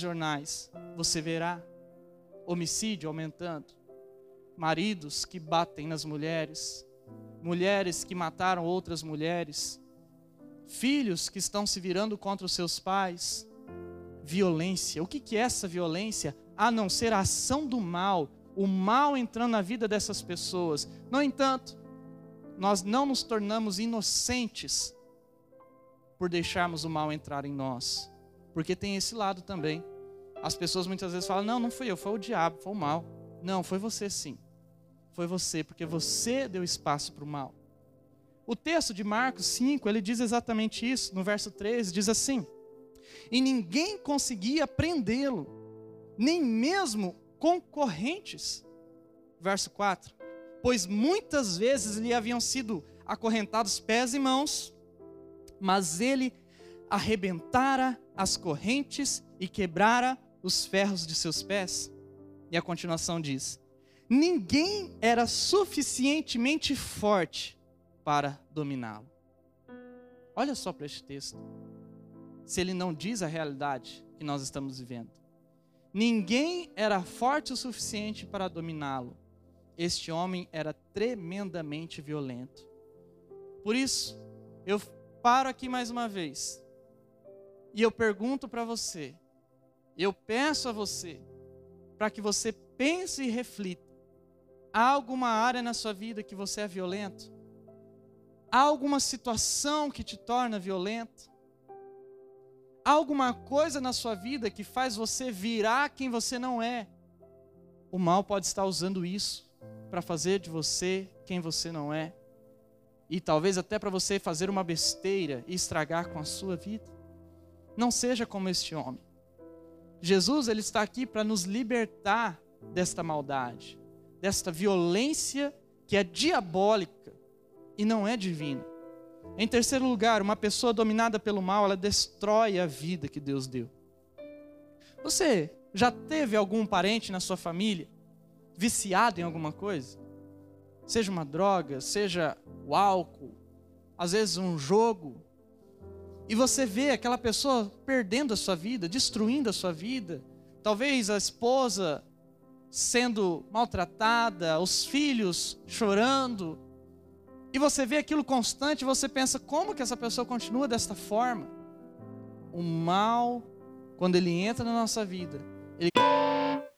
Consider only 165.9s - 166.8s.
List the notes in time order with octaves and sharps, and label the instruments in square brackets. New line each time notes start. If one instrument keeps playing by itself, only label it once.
[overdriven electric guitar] C#4 A4 [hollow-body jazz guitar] B4 [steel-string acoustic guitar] C5 D5